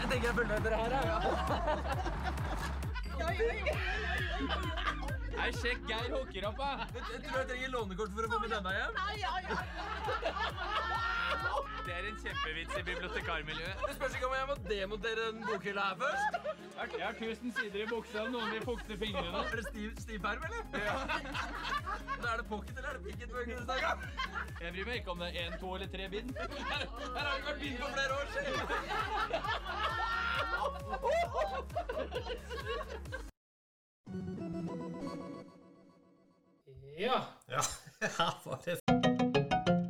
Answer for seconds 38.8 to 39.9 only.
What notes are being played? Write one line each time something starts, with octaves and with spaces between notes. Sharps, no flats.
B3 F5
B3 D#5
B3
C#3 G#5
D#4 F#5
F3 F5